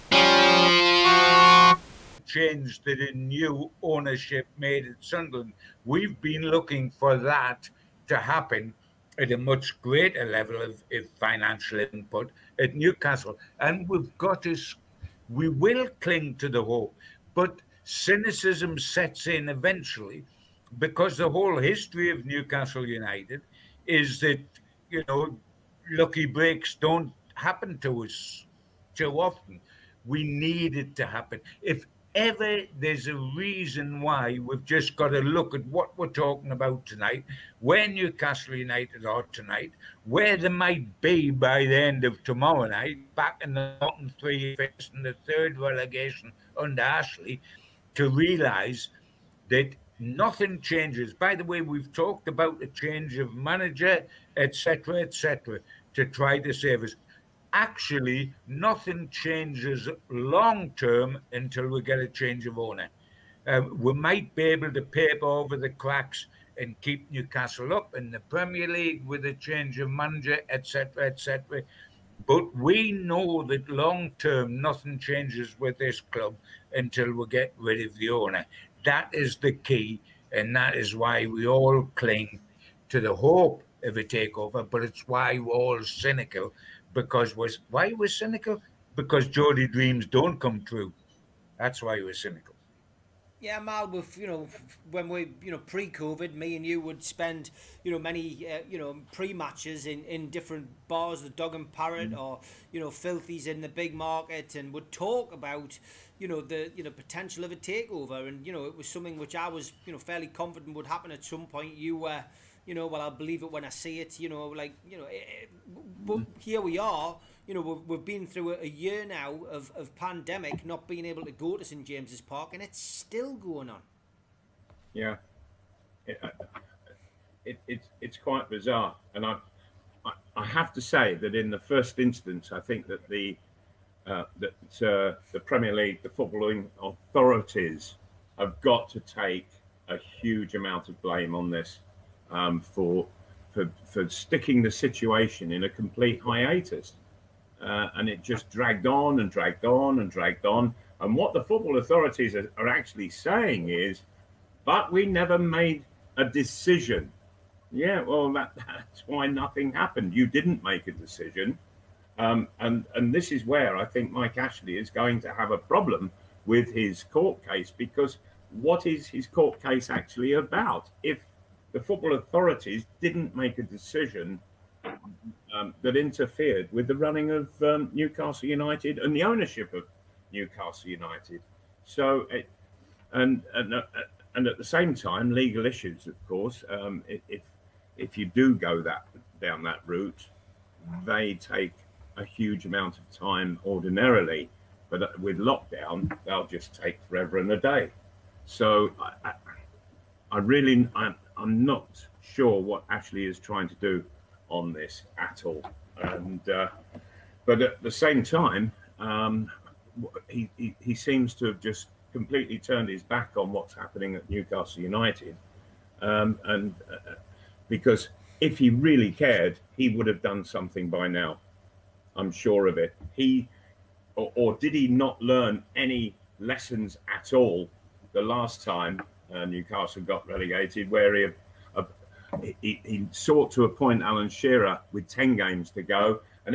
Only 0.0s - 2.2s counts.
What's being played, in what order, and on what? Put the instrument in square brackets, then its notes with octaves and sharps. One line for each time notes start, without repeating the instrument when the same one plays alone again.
[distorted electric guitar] F3 [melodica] G3 C#4
[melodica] F#4 C#6